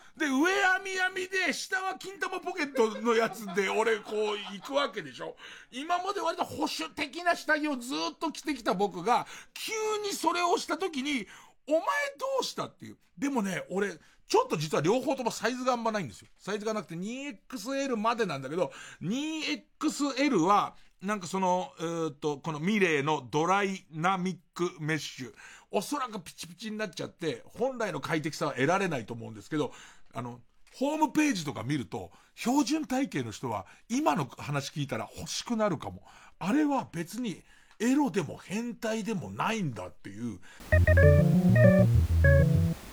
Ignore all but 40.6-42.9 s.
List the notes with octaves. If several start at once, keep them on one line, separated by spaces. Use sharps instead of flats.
F2 D#5
F2 D#5
C#5
D3 D5
F3
F#3
A#2
D#5
F#3 D5
A#2
E2
E2
C#3 C#5
E3
F#2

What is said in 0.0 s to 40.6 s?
で、上網網で、下は金玉ポケットのやつで、俺、こう、行くわけでしょ今まで割と保守的な下着をずっと着てきた僕が、急にそれをした時に、お前どうしたっていう。でもね、俺、ちょっと実は両方ともサイズがあんまないんですよ。サイズがなくて 2XL までなんだけど、2XL は、なんかその、えー、っと、このミレーのドライナミックメッシュ。おそらくピチピチになっちゃって、本来の快適さは得られないと思うんですけど、あの、ホームページとか見ると、標準体型の人は今の話聞いたら欲しくなるかも。あれは別にエロでも変態でもないんだっていう、